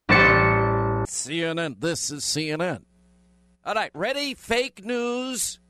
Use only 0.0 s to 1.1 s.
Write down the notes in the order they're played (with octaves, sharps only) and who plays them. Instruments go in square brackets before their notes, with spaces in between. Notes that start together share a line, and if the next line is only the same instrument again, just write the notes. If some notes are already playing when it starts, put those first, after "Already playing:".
[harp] A1 G3 C5 A6 C#7